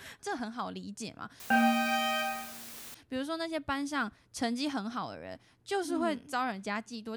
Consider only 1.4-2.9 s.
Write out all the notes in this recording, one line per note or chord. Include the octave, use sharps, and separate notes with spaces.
A#3 D#5 G5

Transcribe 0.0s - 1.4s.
这很好理解嘛。